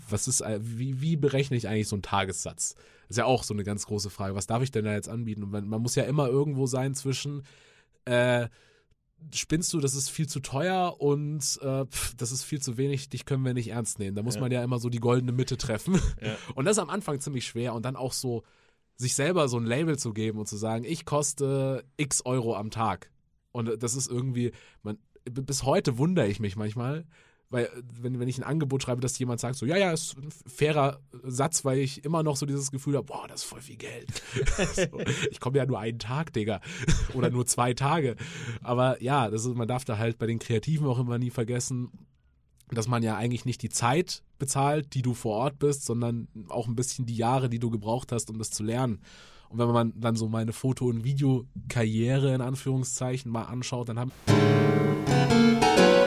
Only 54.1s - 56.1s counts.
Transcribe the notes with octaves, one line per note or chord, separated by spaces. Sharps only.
A2 D3 D#3 G3 G#3
C#3 F3 B3
A#3 A4
D#4 A4 F#5 G#5 A#5
F#3 B3 F4 G4 B4 C#5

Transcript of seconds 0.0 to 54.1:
was ist, wie, wie berechne ich eigentlich so einen Tagessatz? ist ja auch so eine ganz große Frage. Was darf ich denn da jetzt anbieten? Und man, man muss ja immer irgendwo sein zwischen äh, spinnst du, das ist viel zu teuer und äh, pff, das ist viel zu wenig, dich können wir nicht ernst nehmen. Da muss ja. man ja immer so die goldene Mitte treffen. Ja. Und das ist am Anfang ziemlich schwer und dann auch so sich selber so ein Label zu geben und zu sagen, ich koste x Euro am Tag. Und das ist irgendwie, man, bis heute wundere ich mich manchmal, weil wenn, wenn ich ein Angebot schreibe, dass jemand sagt so, ja, ja, ist ein fairer Satz, weil ich immer noch so dieses Gefühl habe, boah, das ist voll viel Geld. so, ich komme ja nur einen Tag, Digga. Oder nur zwei Tage. Aber ja, das ist, man darf da halt bei den Kreativen auch immer nie vergessen, dass man ja eigentlich nicht die Zeit bezahlt, die du vor Ort bist, sondern auch ein bisschen die Jahre, die du gebraucht hast, um das zu lernen. Und wenn man dann so meine Foto- und Videokarriere in Anführungszeichen mal anschaut, dann habe